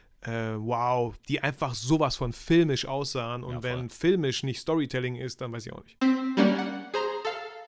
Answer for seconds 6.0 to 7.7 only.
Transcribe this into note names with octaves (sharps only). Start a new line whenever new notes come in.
C4 B6
G3 A#3 C#4 D5 F#5
F#5
G#4 C5 A#5 C6
A4 F5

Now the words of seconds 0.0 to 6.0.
Äh, wow, die einfach sowas von filmisch aussahen. Und Ja, wenn filmisch nicht Storytelling ist, dann weiß ich auch nicht.